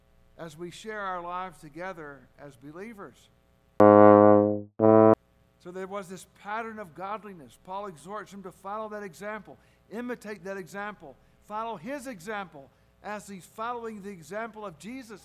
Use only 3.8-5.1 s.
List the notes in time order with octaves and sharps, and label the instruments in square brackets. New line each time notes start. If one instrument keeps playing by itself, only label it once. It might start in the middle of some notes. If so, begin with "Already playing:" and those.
Already playing: [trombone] G#2
A2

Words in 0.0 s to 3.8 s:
as we share our lives together as believers.